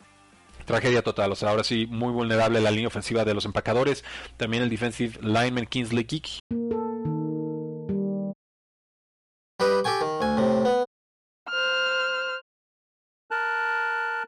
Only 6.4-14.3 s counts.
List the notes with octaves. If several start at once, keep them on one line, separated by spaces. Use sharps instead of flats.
A#3
A4
D#3
G3
G3 G4 B4 D#5
G4 A4 G5 G#5 C#6
D#3
D2 G#5
A2 C3
B3
C5 F6
A#4 A5 F#6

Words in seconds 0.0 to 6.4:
tragedia total. O sea, ahora sí, muy vulnerable la línea ofensiva de los empacadores. También el defensive lineman Kingsley